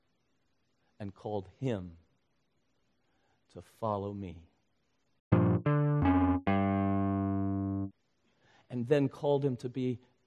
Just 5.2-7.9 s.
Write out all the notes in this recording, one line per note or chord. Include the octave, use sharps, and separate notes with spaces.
G2 A#2 F3
D3
F2 C#4
G2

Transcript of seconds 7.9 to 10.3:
And then called him to be